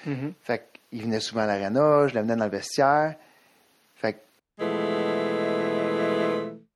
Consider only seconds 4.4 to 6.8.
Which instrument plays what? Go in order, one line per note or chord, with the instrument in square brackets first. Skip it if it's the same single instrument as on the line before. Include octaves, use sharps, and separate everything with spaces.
[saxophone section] B2 E3 F3 G#3 A3